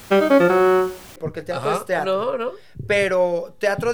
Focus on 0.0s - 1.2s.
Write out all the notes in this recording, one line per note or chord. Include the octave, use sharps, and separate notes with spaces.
G3
D#4
C#4
F3
F#3